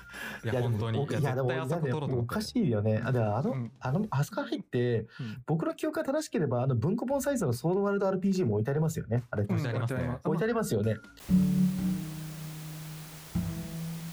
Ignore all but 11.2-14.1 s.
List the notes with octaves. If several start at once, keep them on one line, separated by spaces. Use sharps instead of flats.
D3 F#3
D#3
E3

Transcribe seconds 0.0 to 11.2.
や本当にいやでも絶対あそこ取ろうと思っておかしいよね。あ、だあの、うんあの、あそこ入って、うん 僕の記憶が正しければ、あの文庫本サイズのソードワールド RPG も置いてありますよね。あれ、置いてありますねうん置いてありますよね。